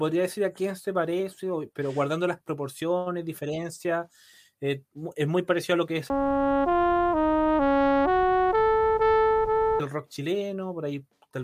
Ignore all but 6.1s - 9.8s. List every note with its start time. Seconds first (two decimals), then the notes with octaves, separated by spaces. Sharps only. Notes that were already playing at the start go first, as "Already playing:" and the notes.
Already playing: C#4
6.66 F4
7.14 D#4
7.59 C#4
8.06 F#4
8.53 A4
8.99 A4
9.46 A4